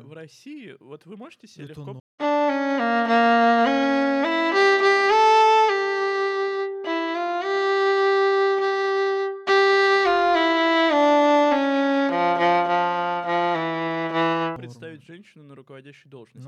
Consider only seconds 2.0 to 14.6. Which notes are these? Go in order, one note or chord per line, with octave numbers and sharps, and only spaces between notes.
D4
C#4
A#3
A#3
C#4
E4
G4
G4
A4
G4
E4
F4
G4
G4
G4
F4
E4
D4
C#4
F3
F3
F3
F3
E3
E3